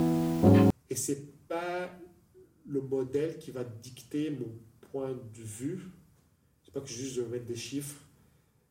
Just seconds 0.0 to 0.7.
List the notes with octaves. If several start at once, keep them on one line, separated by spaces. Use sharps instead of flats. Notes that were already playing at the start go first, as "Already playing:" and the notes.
Already playing: E3 B3 E4
G#2 F#3 C#4